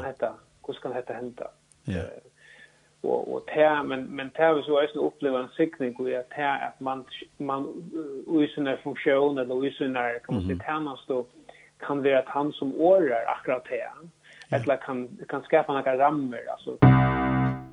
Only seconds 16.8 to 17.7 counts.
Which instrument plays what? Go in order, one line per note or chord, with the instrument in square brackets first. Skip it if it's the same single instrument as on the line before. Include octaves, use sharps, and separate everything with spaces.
[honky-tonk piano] C2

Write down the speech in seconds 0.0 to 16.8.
detta hur ska detta hända ja yeah. och och tär men men tär så är det uppleva en siktning och att tär att man man i sina funktioner eller i sina kan man säga tär man står kan vara att han som årar akkurat det eller kan kan skapa några rammer alltså